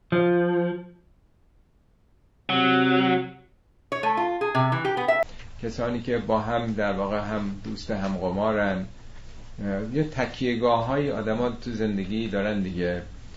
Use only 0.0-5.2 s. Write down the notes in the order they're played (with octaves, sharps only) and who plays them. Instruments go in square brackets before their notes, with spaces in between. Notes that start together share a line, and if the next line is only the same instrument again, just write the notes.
[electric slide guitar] F3
[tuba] C3 [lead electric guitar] F#3
[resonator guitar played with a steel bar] C#5
A3
F4
G#4
C3
E3
G4
B3
E5